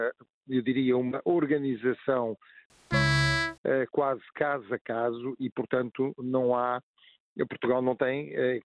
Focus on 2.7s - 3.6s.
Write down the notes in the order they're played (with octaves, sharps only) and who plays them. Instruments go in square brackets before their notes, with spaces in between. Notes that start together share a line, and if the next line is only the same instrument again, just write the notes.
[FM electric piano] C#2 C#5 [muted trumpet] E4